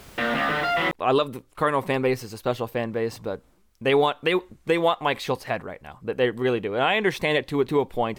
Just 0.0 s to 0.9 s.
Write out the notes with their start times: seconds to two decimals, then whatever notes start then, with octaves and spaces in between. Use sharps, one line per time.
0.18 A#2
0.35 C#2
0.50 D3
0.64 F5
0.77 E3 F#3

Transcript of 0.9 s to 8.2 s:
I love the Cardinal fan base. It's a special fan base, but they want they they want Mike Shildt's head right now. That they really do, and I understand it to a to a point.